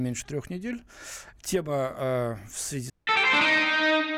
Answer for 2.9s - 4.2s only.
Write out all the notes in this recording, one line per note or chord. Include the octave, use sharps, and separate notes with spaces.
A4
G4
C5
D4
D#4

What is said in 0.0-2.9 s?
меньше трех недель. Тема э, в связи